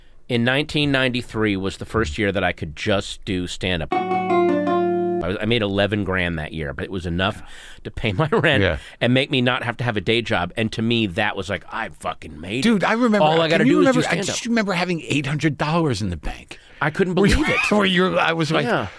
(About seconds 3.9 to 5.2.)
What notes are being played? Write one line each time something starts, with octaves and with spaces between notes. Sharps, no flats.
G#2 F#3 A3 F#4
F#4
F4
D4
F4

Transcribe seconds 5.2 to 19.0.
I, I made 11 grand that year, but it was enough to pay my rent Yeah. and make me not have to have a day job. And to me, that was like I fucking made Dude, it. I remember. All I got to you do remember, is do I just remember having eight hundred dollars in the bank. I couldn't believe it. Where you're, I was like, Yeah.